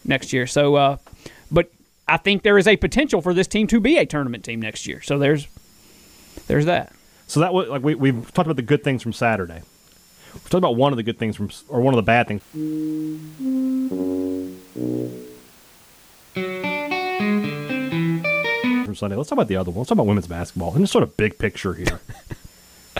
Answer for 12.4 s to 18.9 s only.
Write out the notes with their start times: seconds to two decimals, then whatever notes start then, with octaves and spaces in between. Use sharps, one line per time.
12.54 D#3
13.40 C4
13.91 F#2
14.76 B1
16.36 F#3
16.64 D4
16.91 F#4
17.20 G#3
17.44 D3
17.69 C4
17.92 E3
18.24 D5
18.44 A#4
18.64 B3